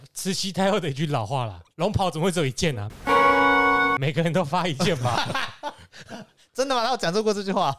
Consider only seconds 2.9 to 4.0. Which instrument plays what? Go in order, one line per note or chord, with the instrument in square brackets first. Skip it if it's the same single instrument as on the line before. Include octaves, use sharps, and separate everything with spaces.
[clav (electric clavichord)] C#4 A#4 B4 [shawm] F#5 [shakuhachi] C#6
[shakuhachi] C#6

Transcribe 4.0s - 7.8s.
每个人都发一件吧。真的吗？他有讲说过这句话？